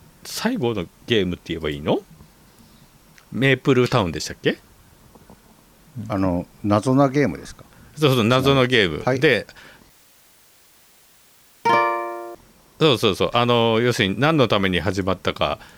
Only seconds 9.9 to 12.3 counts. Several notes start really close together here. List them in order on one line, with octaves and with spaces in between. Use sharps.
A#4 F4 D5